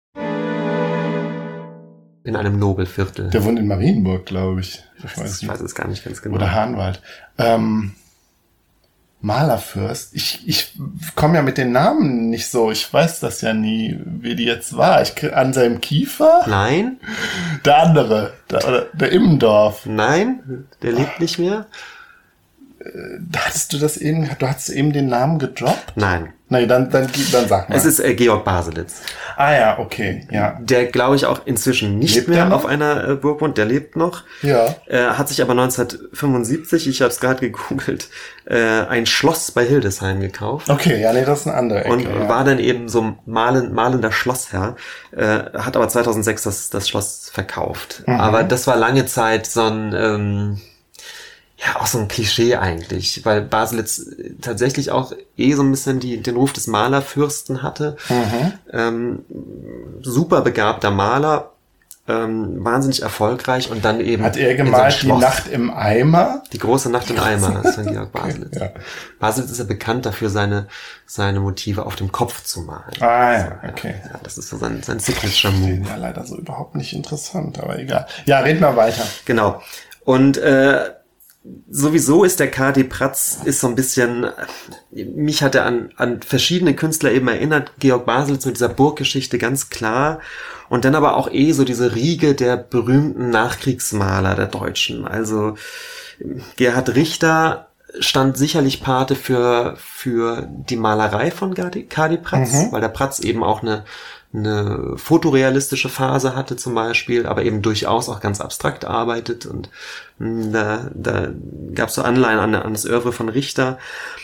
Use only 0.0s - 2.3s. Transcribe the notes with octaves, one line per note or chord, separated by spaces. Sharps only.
E3 A3 A#3 D4 G#4 B4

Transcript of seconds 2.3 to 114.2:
In einem Nobelviertel. Der wohnt in Marienburg, glaube ich. Ich weiß ich weiß es gar nicht ganz genau. Oder Hahnwald. Ähm, Malerfürst. Ich, ich komme ja mit den Namen nicht so. Ich weiß das ja nie, wie die jetzt war. Ich, seinem Kiefer? Nein, Der andere. Der, der Immendorf. nein, der lebt nicht mehr. Hattest du das eben, du hattest eben den Namen gedroppt? Nein. Nein, dann, dann, dann sag mal. Es ist äh, Georg Baselitz. ah ja, okay, ja. Der, glaube ich, auch inzwischen nicht Lebt mehr auf einer äh, Burg wohnt. Der lebt noch. Ja. Äh, hat sich aber 1975, ich habe es gerade gegoogelt, äh, ein Schloss bei Hildesheim gekauft. Okay, ja, nee, das ist eine andere Ecke. Und ja. war dann eben so malend, malender Schlossherr, äh, hat aber 2006 das, das Schloss verkauft. Mhm. Aber das war lange Zeit so ein, ähm, ja, auch so ein Klischee eigentlich, weil Baselitz äh, tatsächlich auch eh so ein bisschen die, den Ruf des Malerfürsten hatte. Mhm. Ähm, super begabter Maler, ähm, wahnsinnig erfolgreich und dann eben Hat er gemalt die. Nacht im Eimer? Die große Nacht in Eimer, das ist von Georg Baselitz. ja. Baselitz ist ja bekannt dafür, seine, seine Motive auf dem Kopf zu malen. Ah ja, okay. Ja, das ist so sein, sein Signature-Move. Ja, leider so überhaupt nicht interessant, aber egal. Ja, red mal weiter. Genau. Und äh, sowieso ist der KD Pratz ist so ein bisschen, äh, mich hat er an, an verschiedene Künstler eben erinnert, Georg Baselitz mit dieser Burggeschichte ganz klar. Und dann aber auch eh so diese Riege der berühmten Nachkriegsmaler der Deutschen. Also Gerhard Richter stand sicherlich Pate für, für die Malerei von Kadi Pratz, weil der Pratz eben auch eine, eine fotorealistische Phase hatte zum Beispiel, aber eben durchaus auch ganz abstrakt arbeitet und mh, da, da gab es so Anleihen an, an das Oeuvre von Richter.